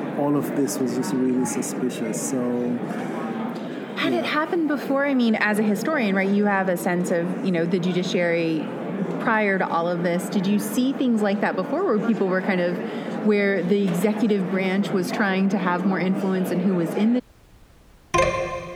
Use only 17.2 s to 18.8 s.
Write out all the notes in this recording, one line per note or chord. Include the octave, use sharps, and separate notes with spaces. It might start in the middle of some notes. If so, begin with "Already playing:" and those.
F4 C5 D5